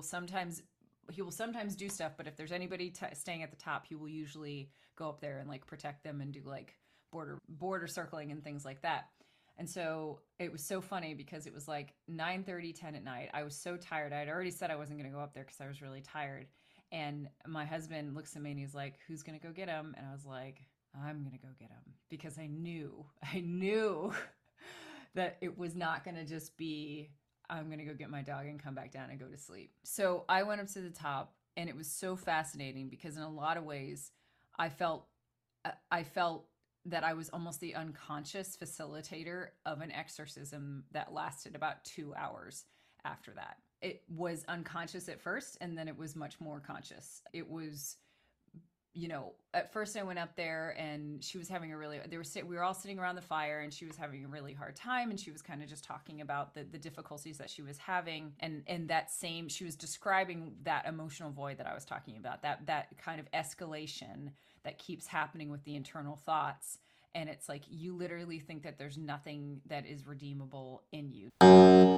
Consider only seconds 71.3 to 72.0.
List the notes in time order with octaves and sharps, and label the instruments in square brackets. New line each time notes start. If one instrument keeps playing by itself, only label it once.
[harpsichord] F#2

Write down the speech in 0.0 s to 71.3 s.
sometimes he will sometimes do stuff but if there's anybody t- staying at the top he will usually go up there and like protect them and do like border border circling and things like that. And so it was so funny because it was like 9 30, 10 at night. I was so tired. I had already said I wasn't going to go up there because I was really tired. And my husband looks at me and he's like, Who's going to go get him? And I was like, I'm going to go get him because I knew, I knew that it was not going to just be, I'm going to go get my dog and come back down and go to sleep. So I went up to the top and it was so fascinating because in a lot of ways, I felt, uh, I felt that I was almost the unconscious facilitator of an exorcism that lasted about two hours after that. It was unconscious at first, and then it was much more conscious. It was you know, at first I went up there and she was having a really, they were, we were all sitting around the fire and she was having a really hard time. And she was kind of just talking about the, the difficulties that she was having. And, and that same, she was describing that emotional void that I was talking about, that, that kind of escalation that keeps happening with the internal thoughts and it's like you literally think that there's nothing that is redeemable in you.